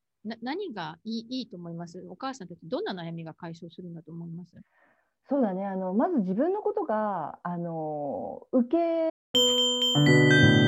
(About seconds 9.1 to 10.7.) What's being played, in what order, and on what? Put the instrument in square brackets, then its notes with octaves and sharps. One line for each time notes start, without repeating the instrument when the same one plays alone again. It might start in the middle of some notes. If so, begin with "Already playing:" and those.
[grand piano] B3 [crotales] G7
[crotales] G7
G7
[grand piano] D3
[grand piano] B2 [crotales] B6
[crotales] G6
[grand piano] B2
A2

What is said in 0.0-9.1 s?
な何がいいいいと思います？お母さんたち、どんな悩みが解消するんだと思います？そうだね。あのまず自分のことがあの受け